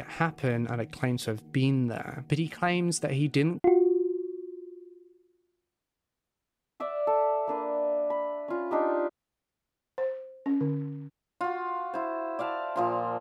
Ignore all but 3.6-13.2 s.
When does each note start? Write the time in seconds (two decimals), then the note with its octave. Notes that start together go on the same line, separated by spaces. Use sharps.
3.64 F4 F#4
6.80 D5 E5 F#5
7.07 A4
7.47 A#3 D4 B4
8.10 B5
8.48 C#4 F4
8.71 D4 D#4 G4
9.98 C5
10.46 C#4
10.61 D3
11.41 F4 F#4
11.94 E4 C5
12.39 D5 E5 F5 A5
12.76 A#2 F3 C6